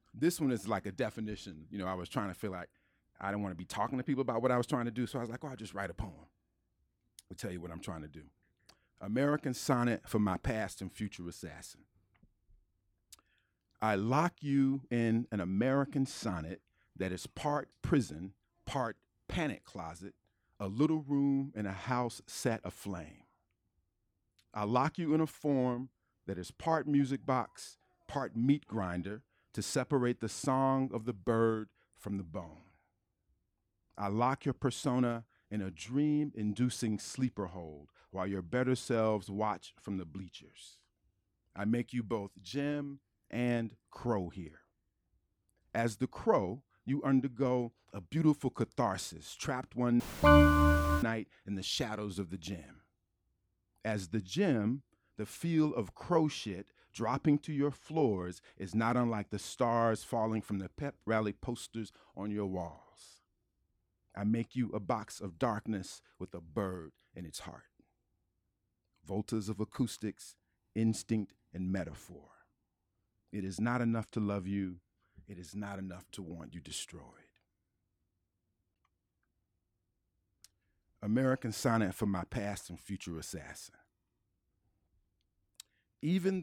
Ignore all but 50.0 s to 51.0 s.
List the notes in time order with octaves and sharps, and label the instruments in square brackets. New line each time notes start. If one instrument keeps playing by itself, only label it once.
[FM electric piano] D#2 D4 C6 D6 F#6